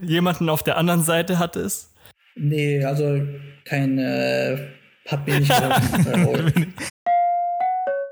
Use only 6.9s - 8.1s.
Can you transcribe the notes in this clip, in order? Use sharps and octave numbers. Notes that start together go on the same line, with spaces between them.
F5
F#5
C#5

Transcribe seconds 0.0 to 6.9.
jemanden auf der anderen Seite hattest? Nee, also kein äh, hat mir nicht geholfen.